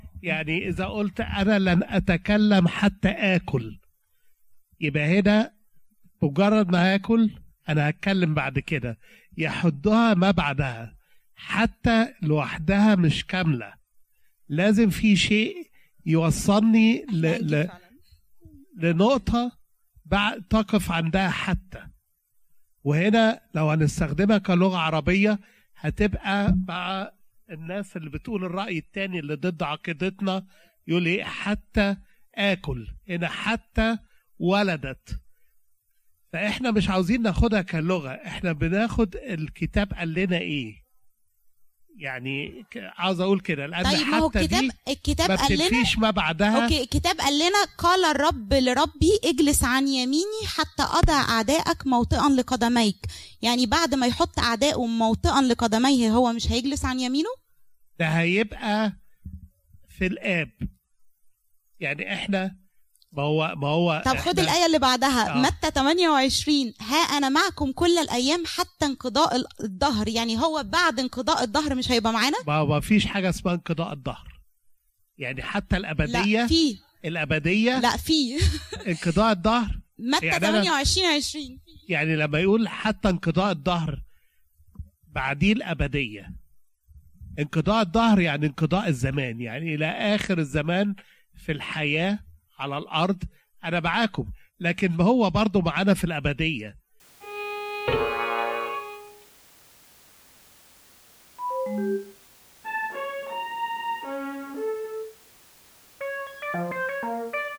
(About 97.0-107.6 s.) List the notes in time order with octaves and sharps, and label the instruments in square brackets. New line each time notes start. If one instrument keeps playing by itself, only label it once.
[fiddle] G#4
[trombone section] A#2 [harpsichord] A4 A#4 [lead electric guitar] C#5
[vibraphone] B5
C5
G#3
G4
[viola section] A5
C#5
A#5
C#4
A4
[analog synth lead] C#5
G#6
D5
F3
C5
C#5
A#3
D5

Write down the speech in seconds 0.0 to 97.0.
يعني إذا قلت أنا لن أتكلم حتى آكل. يبقى هنا مجرد ما آكل أنا هتكلم بعد كده. يحدها ما بعدها. حتى لوحدها مش كاملة. لازم في شيء يوصلني ل... ل... لنقطة بعد تقف عندها حتى. وهنا لو هنستخدمها كلغة عربية هتبقى مع الناس اللي بتقول الرأي التاني اللي ضد عقيدتنا يقول إيه؟ حتى آكل. هنا حتى ولدت. فإحنا مش عاوزين ناخدها كلغة. إحنا بناخد الكتاب قال لنا إيه؟ يعني عاوز أقول كده لأن طيب ما هو الكتاب دي الكتاب ما قال لنا ما بعدها. أوكي الكتاب قال لنا قال الرب لربي اجلس عن يميني حتى أضع أعدائك موطئا لقدميك. يعني بعد ما يحط أعدائه موطئا لقدميه هو مش هيجلس عن يمينه؟ ده هيبقى في الآب. يعني إحنا ما هو ما هو طب خد الآية اللي بعدها آه. متى 28 ها أنا معكم كل الأيام حتى انقضاء ال- الدهر يعني هو بعد انقضاء الدهر مش هيبقى معانا؟ ما ما فيش حاجة اسمها انقضاء الظهر يعني حتى الأبدية لا في. الأبدية لا في. انقضاء الظهر متى يعني أنا- 28 20 يعني لما يقول حتى انقضاء الظهر بعديه الأبدية انقضاء الظهر يعني انقضاء الزمان يعني إلى آخر الزمان في الحياة على الأرض أنا معاكم. لكن ما هو برضو معانا في الأبدية.